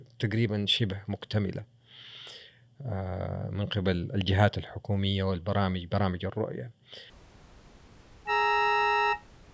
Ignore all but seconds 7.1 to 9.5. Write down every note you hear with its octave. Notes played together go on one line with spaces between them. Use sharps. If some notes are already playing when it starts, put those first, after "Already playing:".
G#4 A#5 E6